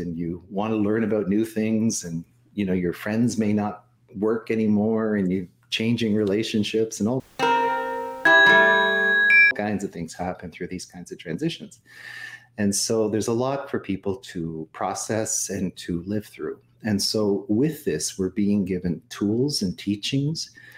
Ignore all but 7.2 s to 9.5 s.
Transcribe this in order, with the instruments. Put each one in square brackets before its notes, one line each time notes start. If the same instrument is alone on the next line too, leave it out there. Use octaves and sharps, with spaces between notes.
[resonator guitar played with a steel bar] C4 A#4
[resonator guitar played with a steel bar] E4 G4 [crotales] G#6
[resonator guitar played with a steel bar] G3 A3
[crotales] D7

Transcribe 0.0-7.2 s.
and you want to learn about new things. And, you know, your friends may not work anymore and you changing relationships and all